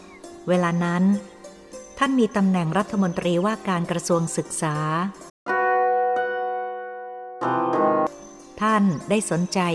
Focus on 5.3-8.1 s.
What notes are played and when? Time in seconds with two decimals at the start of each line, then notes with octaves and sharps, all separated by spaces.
5.46 F#4 B4 F5
6.16 F#5
7.41 C3 E3 F3
7.73 D#3 G#3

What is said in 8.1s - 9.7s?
ท่านได้สนใจ